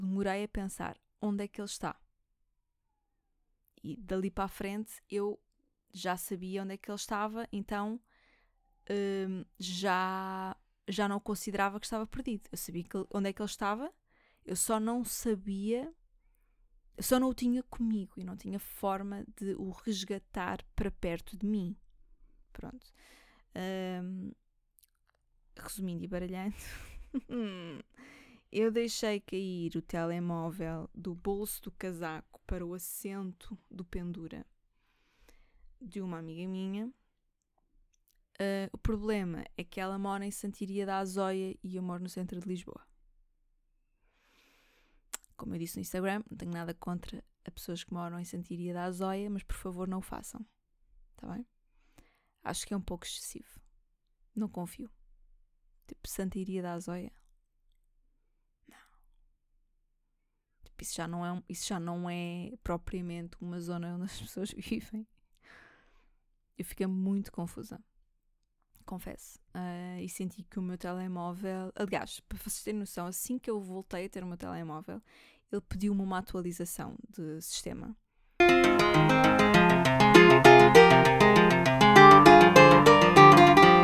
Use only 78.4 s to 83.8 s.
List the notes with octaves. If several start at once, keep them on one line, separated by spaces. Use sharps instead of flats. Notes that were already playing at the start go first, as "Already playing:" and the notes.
Already playing: F4
C4
G#2
G#3
D#3
C4
G#2
G#3
F3
C3
C3
G#3
F3 F4 G#4
C3
C3 F4 G#4
G#3
F3 G4 A#4
C3
C3
G#3
F3
C3
C3
G#3
D3 G4
G2
G2 F4 G#4
F3
D3 G#4 C5
G2
G2 A#4 D5
F3
D3 G4
G2
F4
G2
G4
F3